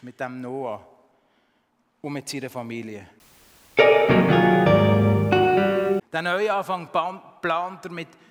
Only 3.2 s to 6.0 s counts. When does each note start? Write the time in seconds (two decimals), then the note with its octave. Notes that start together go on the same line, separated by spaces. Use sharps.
3.79 A4 A#4 D5 D#5 G#5
4.09 D#2 C3 D#3 F#3 G3 A#3
4.29 D#3 F#3 F4 G#4
4.66 D#2 G#2 G3 A#4 D5
5.32 F#4
5.57 G3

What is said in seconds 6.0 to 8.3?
Den Neuanfang plant er mit